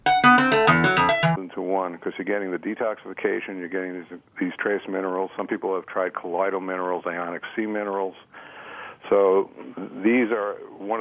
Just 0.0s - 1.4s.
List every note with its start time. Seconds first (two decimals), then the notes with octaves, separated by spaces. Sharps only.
0.06 F#5
0.24 B3
0.38 C4
0.52 A3
0.67 E2
0.84 F#3
0.97 F2
1.09 E5
1.23 E3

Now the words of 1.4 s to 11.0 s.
into one because you're getting the detoxification, you're getting these, these trace minerals. Some people have tried colloidal minerals, ionic sea minerals. So these are one